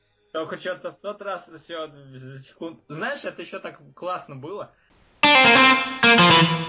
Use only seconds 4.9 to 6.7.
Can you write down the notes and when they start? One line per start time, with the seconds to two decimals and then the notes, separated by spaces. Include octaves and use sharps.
5.24 D4
5.35 C4
5.44 A#3
5.55 C4
6.04 A#3
6.19 F3
6.31 E3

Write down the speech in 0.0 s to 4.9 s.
Только что-то в тот раз все за секунд. Знаешь, это еще так классно было.